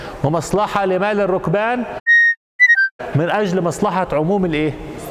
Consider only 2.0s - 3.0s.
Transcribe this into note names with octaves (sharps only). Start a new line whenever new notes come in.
A#6
B6
A#6
G6